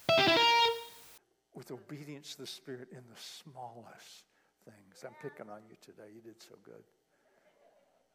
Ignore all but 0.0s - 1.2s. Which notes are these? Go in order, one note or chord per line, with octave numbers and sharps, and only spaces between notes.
E5
G4
E4
A#4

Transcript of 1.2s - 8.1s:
with obedience to the Spirit in the smallest things? I'm picking on you today. You did so good.